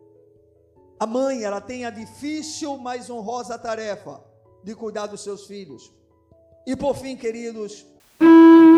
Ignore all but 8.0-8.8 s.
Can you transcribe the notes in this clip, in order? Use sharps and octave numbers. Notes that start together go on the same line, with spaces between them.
E4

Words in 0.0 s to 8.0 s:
A mãe, ela tem a difícil, mas honrosa tarefa de cuidar dos seus filhos. E por fim, queridos,